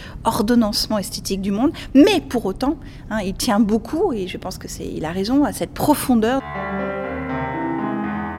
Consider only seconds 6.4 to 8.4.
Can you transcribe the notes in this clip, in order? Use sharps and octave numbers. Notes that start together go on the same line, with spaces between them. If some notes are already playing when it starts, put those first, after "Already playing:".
Already playing: D2
G3
C4
D#2
C3
E3
G#3
E2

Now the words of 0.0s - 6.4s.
ordonnancement esthétique du monde, mais pour autant, hein, il tient beaucoup, et je pense que c'est, il a raison, à cette profondeur